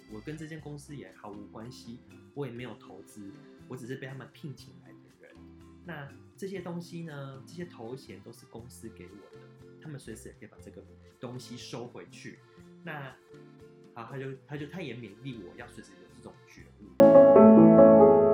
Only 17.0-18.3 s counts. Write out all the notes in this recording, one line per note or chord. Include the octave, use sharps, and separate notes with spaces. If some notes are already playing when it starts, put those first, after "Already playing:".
Already playing: E3 A3 C#4
C#4
A3
E3
C#4
G#4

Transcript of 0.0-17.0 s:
我跟这间公司也毫无关系，我也没有投资，我只是被他们聘请来的人。那这些东西呢，这些头衔都是公司给我的，他们随时也可以把这个东西收回去。那好，他就他就他也勉励我要随时有这种觉悟。